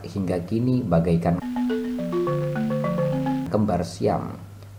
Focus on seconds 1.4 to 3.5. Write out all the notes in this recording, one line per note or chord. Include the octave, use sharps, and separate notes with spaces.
B3
B3
A4
B3
F3
F4
D3
D3
A3
D3
F3
D3
C4
C4